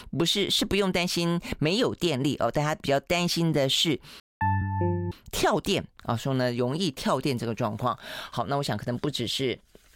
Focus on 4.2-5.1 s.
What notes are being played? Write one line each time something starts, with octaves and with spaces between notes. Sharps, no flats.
G2 A5
G2
F3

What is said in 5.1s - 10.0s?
跳电啊，说呢容易跳电这个状况。好，那我想可能不只是。